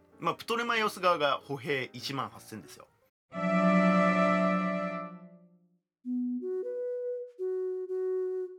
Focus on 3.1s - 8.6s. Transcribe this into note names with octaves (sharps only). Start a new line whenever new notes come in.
F3 F#3 D4 D5 E5
B3
F#4
B4
F#4
F#4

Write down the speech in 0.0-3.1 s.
まあ、プトレマイオス側が歩兵1万8000ですよ。